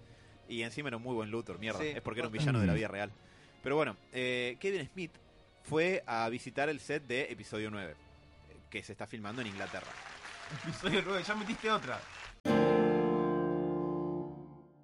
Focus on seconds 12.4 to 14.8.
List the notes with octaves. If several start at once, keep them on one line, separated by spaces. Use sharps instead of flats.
D2 F3 A#3 C4 D4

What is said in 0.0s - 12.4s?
Y encima era un muy buen Luthor, mierda. Sí. Es porque era un villano de la vida real. Pero bueno, eh, Kevin Smith fue a visitar el set de episodio 9, eh, que se está filmando en Inglaterra. Episodio 9, ya metiste otra.